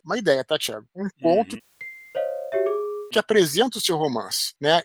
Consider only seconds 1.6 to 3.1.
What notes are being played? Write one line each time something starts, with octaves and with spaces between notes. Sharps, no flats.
C7
C5 C#5 D#5 F5
F#4 G4 C#5 E5
G#4 D6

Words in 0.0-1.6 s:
Uma ideia, tá, Tiago? Um conto uhum.